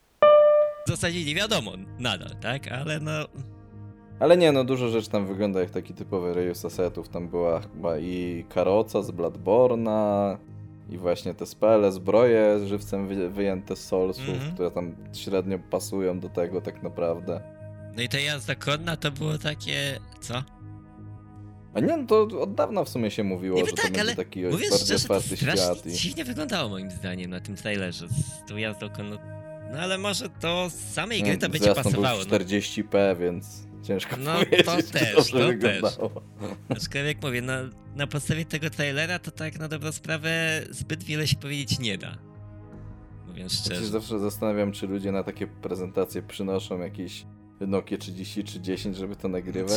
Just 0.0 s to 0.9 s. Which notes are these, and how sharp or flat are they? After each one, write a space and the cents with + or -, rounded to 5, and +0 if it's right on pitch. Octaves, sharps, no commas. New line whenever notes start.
D5 +25